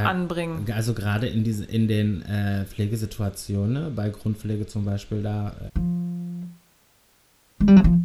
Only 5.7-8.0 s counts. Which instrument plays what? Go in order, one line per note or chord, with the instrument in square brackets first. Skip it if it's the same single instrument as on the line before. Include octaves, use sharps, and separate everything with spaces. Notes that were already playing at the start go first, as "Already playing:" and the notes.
[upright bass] F3
G#3
G3
F#3
F3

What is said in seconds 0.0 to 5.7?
anbringen? Also gerade in, diese, in den äh, Pflegesituationen, ne, bei Grundpflege zum Beispiel, da äh,